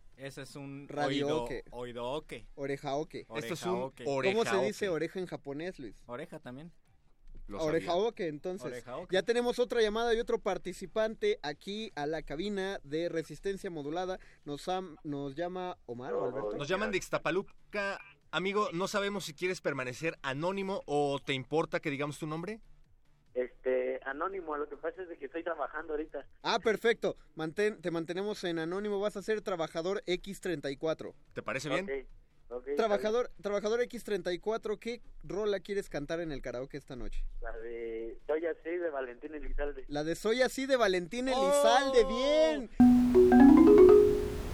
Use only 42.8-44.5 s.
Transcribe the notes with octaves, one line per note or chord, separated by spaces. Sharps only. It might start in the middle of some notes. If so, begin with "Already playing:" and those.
Already playing: B3
F#4
B3
C#4
D#4
E4
G#4
F#4
G#4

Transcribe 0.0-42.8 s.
Ese es un Radiooke. oído, oídooke. Orejaoke. Esto es un Orejaoke. ¿Cómo se orejaoke. dice oreja en japonés, Luis? Oreja también. Lo sabía. Orejaoke, entonces. Ya tenemos otra llamada y otro participante aquí a la cabina de resistencia modulada. Nos, am- nos llama Omar o Alberto. Nos llaman de Ixtapaluca. Amigo, no sabemos si quieres permanecer anónimo o te importa que digamos tu nombre. Este, anónimo, lo que pasa es de que estoy trabajando ahorita. Ah, perfecto. Mantén, te mantenemos en anónimo. Vas a ser trabajador X34. ¿Te parece bien? Ok, Trabajador, trabajador X34, ¿qué rola quieres cantar en el karaoke esta noche? La de Soy así de Valentín Elizalde. La de Soy así de Valentín ¡Oh! Elizalde, bien.